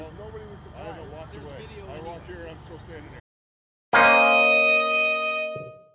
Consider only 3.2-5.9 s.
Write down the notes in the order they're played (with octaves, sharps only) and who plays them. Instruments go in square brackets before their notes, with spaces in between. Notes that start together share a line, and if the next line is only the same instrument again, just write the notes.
[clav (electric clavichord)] A#3 C#4 C5 [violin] D#5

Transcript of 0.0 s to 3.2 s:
Well, Nobody was I surprised. haven't walked away. I walked here. I'm still standing here.